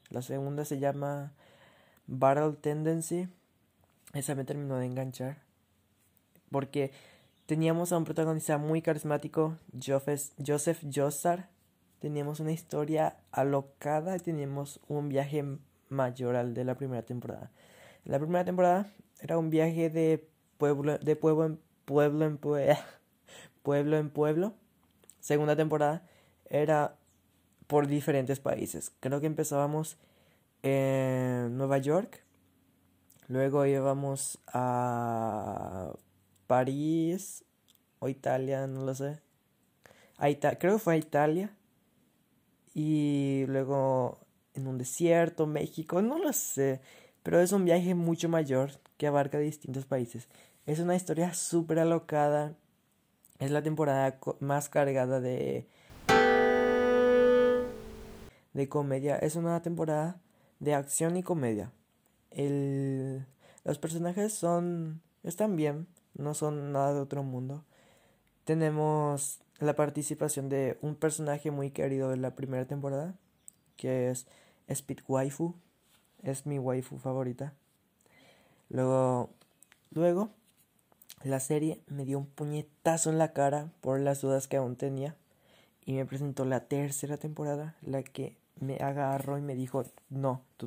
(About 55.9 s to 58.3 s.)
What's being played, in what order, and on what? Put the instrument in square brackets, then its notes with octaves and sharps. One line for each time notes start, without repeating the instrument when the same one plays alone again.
[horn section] D3 B3 [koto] A3 [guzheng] G4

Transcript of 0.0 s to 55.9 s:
La segunda se llama Battle Tendency. Esa me terminó de enganchar. Porque teníamos a un protagonista muy carismático, Joseph Joestar. Teníamos una historia alocada y teníamos un viaje mayor al de la primera temporada. La primera temporada era un viaje de pueblo, de pueblo en pueblo en en pueblo. Segunda temporada era por diferentes países. Creo que empezábamos en Nueva York. Luego íbamos a París o Italia, no lo sé. creo que fue a Italia. Y luego en un desierto, México, no lo sé pero es un viaje mucho mayor que abarca distintos países. Es una historia súper alocada. Es la temporada más cargada de,